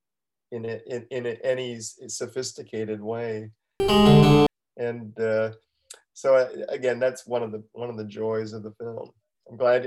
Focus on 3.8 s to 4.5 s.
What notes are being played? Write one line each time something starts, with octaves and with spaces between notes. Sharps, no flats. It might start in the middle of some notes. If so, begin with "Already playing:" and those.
Already playing: G4
G#3
D3
D3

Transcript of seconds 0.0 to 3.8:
in, a, in, in a, any sophisticated way.